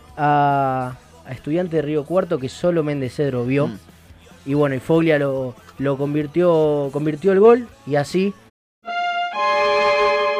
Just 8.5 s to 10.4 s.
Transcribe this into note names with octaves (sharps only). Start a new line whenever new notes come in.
F5
G#4 D5 G#5 C6